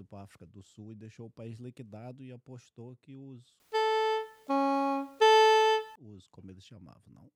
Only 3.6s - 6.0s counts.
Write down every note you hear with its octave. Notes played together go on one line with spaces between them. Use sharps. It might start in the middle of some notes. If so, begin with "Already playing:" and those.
A4
C#4
A4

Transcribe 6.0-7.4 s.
os como eles chamavam, não,